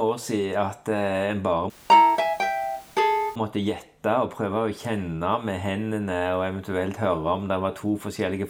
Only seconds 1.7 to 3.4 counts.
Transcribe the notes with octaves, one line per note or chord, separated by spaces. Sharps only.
E4 A4 A#5
E5 G#5
E5 G5
G#4 A4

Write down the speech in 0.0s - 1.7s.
år siden at eh, en bare